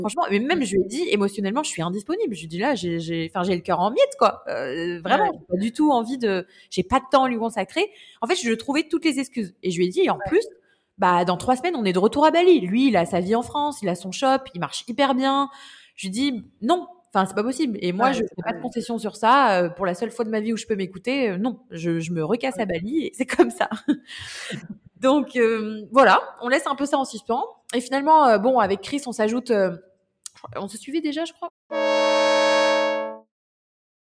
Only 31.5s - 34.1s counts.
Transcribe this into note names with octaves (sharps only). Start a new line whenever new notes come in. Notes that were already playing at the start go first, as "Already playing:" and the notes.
A3 D#4 C#5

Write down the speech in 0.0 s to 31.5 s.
Franchement, mais même je lui ai dit émotionnellement, je suis indisponible. Je lui dis là, j'ai, j'ai, enfin, j'ai le cœur en miettes quoi. vraiment, j'ai pas du tout envie de, j'ai pas de temps à lui consacrer. En fait, je trouvais toutes les excuses et je lui ai dit en plus bah dans trois semaines on est de retour à Bali. Lui, il a sa vie en France, il a son shop, il marche hyper bien. Je lui dis non, enfin c'est pas possible. Et moi, je fais pas de concession sur ça. Euh, pour la seule fois de ma vie où je peux m'écouter, euh, non, je, je, me recasse à Bali et c'est comme ça. Donc euh, voilà, on laisse un peu ça en suspens. Et finalement, bon, avec Chris, on s'ajoute. on se suivait déjà, je crois.